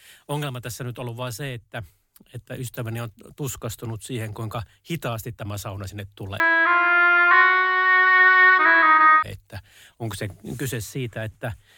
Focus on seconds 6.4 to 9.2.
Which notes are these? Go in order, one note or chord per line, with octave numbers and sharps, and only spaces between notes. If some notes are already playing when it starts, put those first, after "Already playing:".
Already playing: E4
F4
F#4
D#4
E4
D#4
D#4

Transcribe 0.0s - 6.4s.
ongelma tässä nyt on ollut vain se, että– että ystäväni on tuskastunut siihen, kuinka hitaasti tämä sauna sinne tulee.